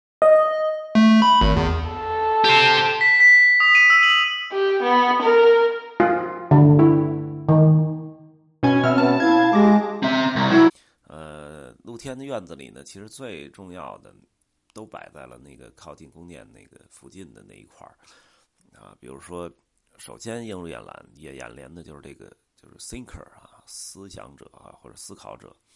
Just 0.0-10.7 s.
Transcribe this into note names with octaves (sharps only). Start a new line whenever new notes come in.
D#5
A3
B5
G#1
E2
A4
G4 C5
B6
B6
D#6
D#7
E6
F#7
G4
B3
A#4
F4
D3
E4
D#3
B2 C#4 G#5
B2 C4 C#4 E5 F6
B3 A5
E4 F5 G#6
G#3 G4 D6 A#6
C4 E5 A#5
C2
F#3 E4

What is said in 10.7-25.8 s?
呃，露天的院子里呢，其实最重要的都摆在了那个靠近宫殿那个附近的那一块儿啊。比如说，首先映入眼帘、也眼帘的就是这个，就是 thinker 啊，思想者啊，或者思考者